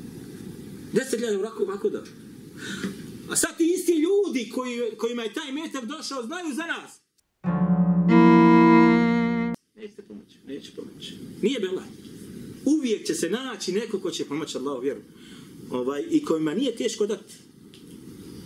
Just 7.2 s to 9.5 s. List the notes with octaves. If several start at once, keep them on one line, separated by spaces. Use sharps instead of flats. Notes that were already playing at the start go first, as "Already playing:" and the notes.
D2 F3 F#3
A#3 E4